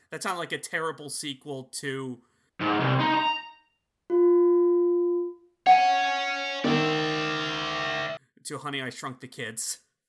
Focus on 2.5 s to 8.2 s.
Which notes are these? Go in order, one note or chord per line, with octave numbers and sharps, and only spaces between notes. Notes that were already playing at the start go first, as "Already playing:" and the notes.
G#2
C2
D#4
A#5
F4
C#5 F#5 G#5
D#3 D5 E5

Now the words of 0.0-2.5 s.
That sounded like a terrible sequel to